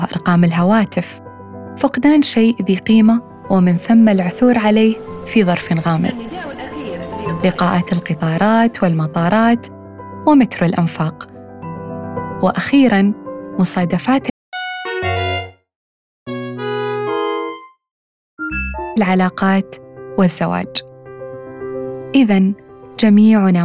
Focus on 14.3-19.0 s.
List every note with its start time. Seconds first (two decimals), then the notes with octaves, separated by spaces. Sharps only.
14.53 F#5 C#7
14.85 F#4 A#4
15.02 F#2 F#4 F5
15.16 B4
16.27 B2 C#5
16.58 G#4 B4
17.07 E4 A#4 C6
18.39 D#4 F6
18.51 C2 F6 G#6 E7
18.74 F4 D#5 A5